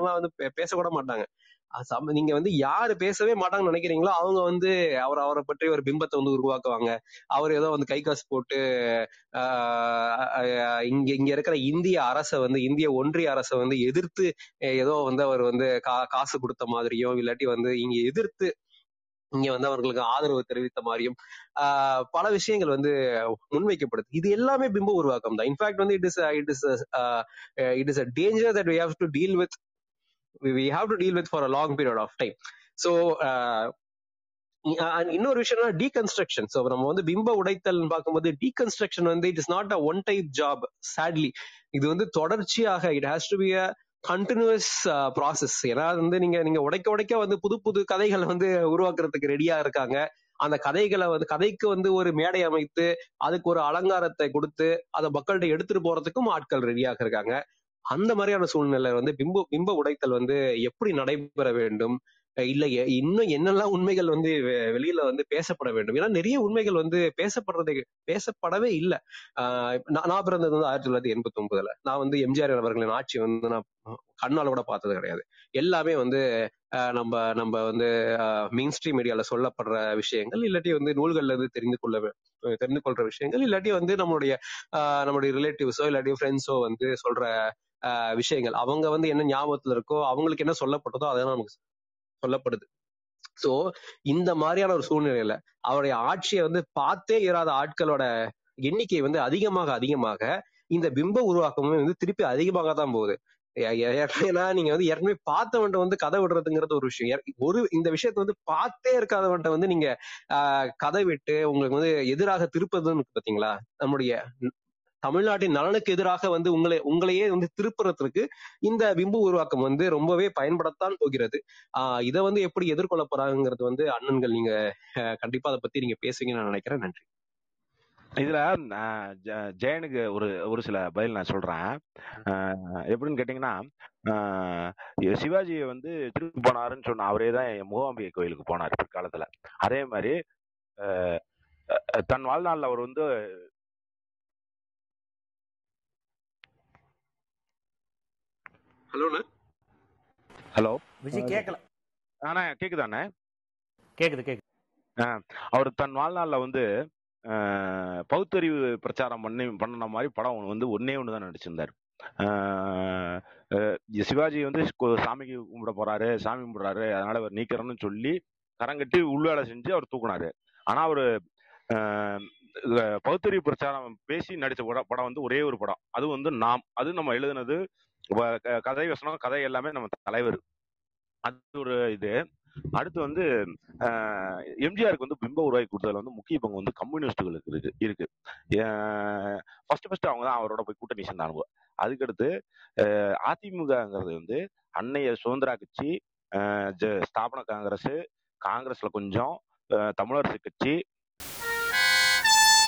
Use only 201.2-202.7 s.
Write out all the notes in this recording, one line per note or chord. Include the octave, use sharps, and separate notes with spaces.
A#4
C5 F#5 G#5 B5
A5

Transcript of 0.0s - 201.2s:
வந்து பேசக்கூட மாட்டாங்க. நீங்க வந்து யாரு பேசவே மாட்டாங்கன்னு நினைக்கிறீங்களோ அவங்க வந்து அவர் அவரை பற்றி ஒரு பிம்பத்தை வந்து உருவாக்குவாங்க. அவர் ஏதோ வந்து கை காசு போட்டு ஆஹ் இங்க இங்க இருக்கிற இந்திய அரசை வந்து இந்திய ஒன்றிய அரசை வந்து எதிர்த்து ஏதோ வந்து அவர் வந்து கா- காசு கொடுத்த மாதிரியும் இல்லாட்டி வந்து இங்க எதிர்த்து இங்க வந்து அவர்களுக்கு ஆதரவு தெரிவித்த மாதிரியும் ஆஹ் பல விஷயங்கள் வந்து முன்வைக்கப்படுது. இது எல்லாமே பிம்ப உருவாக்கம் தான். இன்ஃபேக்ட் வந்து it is it is it is a danger that we have to deal with we have to deal with for a long period of time so இன்னொரு விஷயம்னா டீகன்ஸ்ட்ரக்ஷன் ஸோ நம்ம வந்து பிம்ப உடைத்தல் பார்க்கும்போது டீகன்ஸ்ட்ரக்ஷன் வந்து it is not a one type job sadly இது வந்து தொடர்ச்சியாக it has to be a continuous process ஏன்னா வந்து நீங்க நீங்க உடைக்க உடைக்க வந்து புது புது கதைகள் வந்து உருவாக்குறதுக்கு ரெடியா இருக்காங்க. அந்த கதைகளை வந்து கதைக்கு வந்து ஒரு மேடை அமைத்து அதுக்கு ஒரு அலங்காரத்தை கொடுத்து அதை மக்கள்கிட்ட எடுத்துட்டு போறதுக்கும் ஆட்கள் ரெடியாக இருக்காங்க. அந்த மாதிரியான சூழ்நிலை வந்து பிம்ப பிம்ப உடைத்தல் வந்து எப்படி நடைபெற வேண்டும்? இல்ல இன்னும் என்னெல்லாம் உண்மைகள் வந்து வெளியில வந்து பேசப்பட வேண்டும்? ஏன்னா நிறைய உண்மைகள் வந்து பேசப்படுறது பேசப்படவே இல்லை. ஆஹ் நான் நான் பிறந்தது வந்து ஆயிரத்தி தொள்ளாயிரத்தி எண்பத்தி ஒன்பதுல நான் வந்து எம்ஜிஆர் அவர்களின் ஆட்சி வந்து நான் கண்ணால கூட பார்த்தது கிடையாது. எல்லாமே வந்து ஆஹ் நம்ம நம்ம வந்து மெயின் ஸ்ட்ரீம் மீடியால சொல்லப்படுற விஷயங்கள் இல்லாட்டி வந்து நூல்கள்ல இருந்து தெரிந்து கொள்ள தெரிந்து கொள்ற விஷயங்கள் இல்லாட்டி வந்து நம்மளுடைய நம்மளுடைய ரிலேட்டிவ்ஸோ இல்லாட்டி ஃப்ரெண்ட்ஸோ வந்து சொல்ற ஆஹ் விஷயங்கள். அவங்க வந்து என்ன ஞாபகத்துல இருக்கோ அவங்களுக்கு என்ன சொல்லப்பட்டதோ அதெல்லாம் நமக்கு சொல்லப்படுது. சோ இந்த மாதிரியான ஒரு சூழ்நிலையில அவருடைய ஆட்சியை வந்து பார்த்தே இராத ஆட்களோட எண்ணிக்கை வந்து அதிகமாக அதிகமாக இந்த பிம்ப உருவாக்கமும் வந்து திருப்பி அதிகமாக தான் போகுது. ஏன்னா நீங்க வந்து ஏற்கனவே பார்த்தவன்ட்ட வந்து கதை விடுறதுங்கிறது ஒரு விஷயம். ஒரு இந்த விஷயத்த வந்து பார்த்தே இருக்காதவன்ட்ட வந்து நீங்க ஆஹ் கதை விட்டு உங்களுக்கு வந்து எதிராக திருப்பதுன்னு இருக்கு பாத்தீங்களா? நம்முடைய தமிழ்நாட்டின் நலனுக்கு எதிராக வந்து உங்களை உங்களையே வந்து திருப்புறத்திற்கு இந்த விம்பு உருவாக்கம் வந்து ரொம்பவே பயன்படத்தான் போகிறது. ஆஹ் இதை வந்து எப்படி எதிர்கொள்ள போறாங்கிறது வந்து அண்ணன்கள் நீங்க அஹ், கண்டிப்பா அதை பத்தி நீங்க பேசுவீங்கன்னு நான் நினைக்கிறேன். நன்றி. இதுல ஜெயனுக்கு ஒரு ஒரு சில பதில் நான் சொல்றேன். ஆஹ், எப்படின்னு கேட்டீங்கன்னா ஆஹ், வந்து திருப்பி போனாருன்னு சொன்ன அவரே தான் மூகாம்பிகை கோயிலுக்கு போனார் பிற்காலத்துல. அதே மாதிரி ஆஹ், அஹ், தன் வாழ்நாளில் அவர் வந்து ஹலோண்ணா. ஹலோ. விஜய் கேட்கல ஆனா கேக்குதாண்ணே? கேக்குது கேக்குது. அவர் தன் வாழ்நாள்ல வந்து ஆஹ் பகுத்தறிவு பிரச்சாரம் பண்ணி பண்ணின மாதிரி படம் ஒண்ணு வந்து ஒன்னே ஒன்று தான் நடிச்சிருந்தார். சிவாஜி வந்து சாமிக்கு கும்பிட போறாரு சாமி கும்பிடுறாரு அதனால அவர் நீக்கிறேன்னு சொல்லி கரங்கட்டி உள்ளால செஞ்சு அவர் தூக்குனாரு. ஆனா அவரு பகுத்தறிவு பிரச்சாரம் பேசி நடித்த படம் படம் வந்து ஒரே ஒரு படம். அது வந்து நாம் அது நம்ம எழுதுனது க- கதை வசனம் கதை எல்லாமே நம்ம தலைவர். அது ஒரு இது. அடுத்து வந்து எம்ஜிஆருக்கு வந்து பிம்ப உருவாக்கி கொடுத்ததுல வந்து முக்கிய பங்கு வந்து கம்யூனிஸ்டுகளுக்கு இருக்கு இருக்கு. ஃபர்ஸ்ட் ஃபர்ஸ்ட் அவங்க தான் அவரோட போய் கூட்டணி சேர்ந்தாங்க அதுக்கடுத்து அதிமுகங்கிறது வந்து அன்னைய சுதந்திரா கட்சி ஜ- ஸ்தாபன காங்கிரஸ் காங்கிரஸ்ல கொஞ்சம் தமிழரசு கட்சி